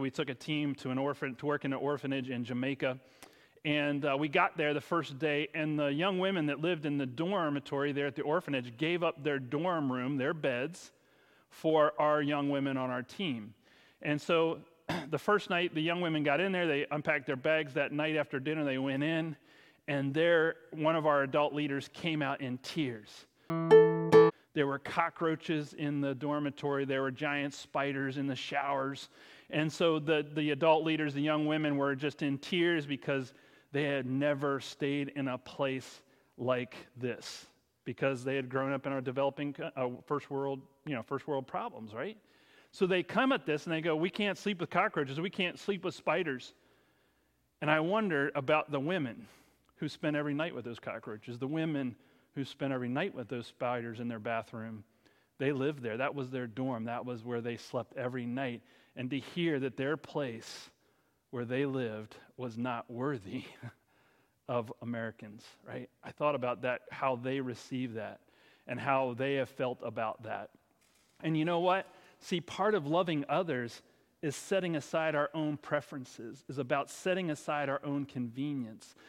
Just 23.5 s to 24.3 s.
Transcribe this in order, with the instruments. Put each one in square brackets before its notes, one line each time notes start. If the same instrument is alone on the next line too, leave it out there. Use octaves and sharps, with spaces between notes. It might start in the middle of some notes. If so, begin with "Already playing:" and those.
Already playing: [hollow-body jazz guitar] E3
[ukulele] A4
[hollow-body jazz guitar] E3 [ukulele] A4